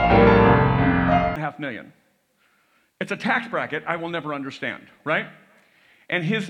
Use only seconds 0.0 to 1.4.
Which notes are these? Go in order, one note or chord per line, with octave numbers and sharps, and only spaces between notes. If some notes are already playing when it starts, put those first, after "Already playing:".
Already playing: A#1 D#5 F5
A2 G3 A#3 G5
A5
F1
F2 C3
D#5
F5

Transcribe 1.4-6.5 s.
a half million. It's a tax bracket I will never understand, right? And his